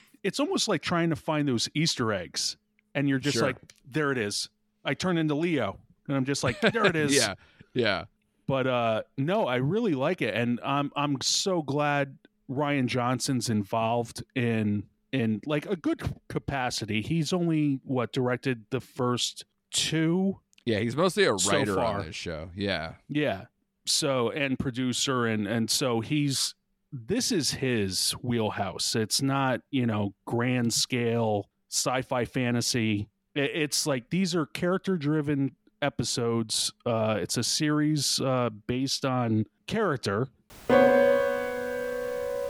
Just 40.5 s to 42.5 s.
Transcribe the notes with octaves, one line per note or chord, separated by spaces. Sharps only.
B3 C5 C#5